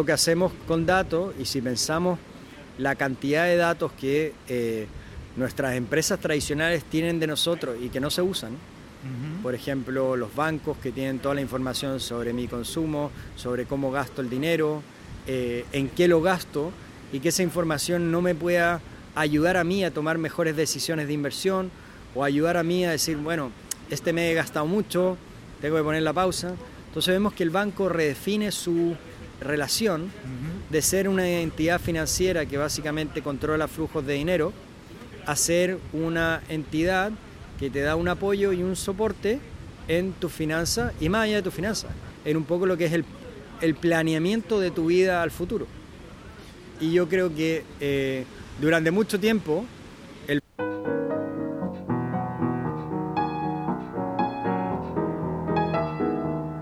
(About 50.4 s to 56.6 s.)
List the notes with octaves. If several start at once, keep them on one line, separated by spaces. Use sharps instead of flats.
G#2 B4
D#3 A#3 C#4 B4
G#2 D#5
D#3 A#3 C#4
F#1
E2 B2
F#1 F#5
E2 B2
D#2
D#3 F#3
D#2 G#5
D#3 F#3
B1
A#2 F#3 C#4
B1 G#5
A#2 F#3 C#4
E1
E2 D#3 G#3 D#4
E1
E2 D#3 G#3 D#4
G#5
D#2 E5
D#3 G#3 B3 E4
D#2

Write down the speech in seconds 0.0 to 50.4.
que hacemos con datos, y si pensamos la cantidad de datos que eh, nuestras empresas tradicionales tienen de nosotros y que no se usan, por ejemplo, los bancos que tienen toda la información sobre mi consumo, sobre cómo gasto el dinero, eh, en qué lo gasto, y que esa información no me pueda ayudar a mí a tomar mejores decisiones de inversión o ayudar a mí a decir, bueno, este me he gastado mucho, tengo que poner la pausa. Entonces vemos que el banco redefine su relación de ser una entidad financiera que básicamente controla flujos de dinero a ser una entidad que te da un apoyo y un soporte en tu finanza y más allá de tu finanza, en un poco lo que es el, el planeamiento de tu vida al futuro. Y yo creo que eh, durante mucho tiempo el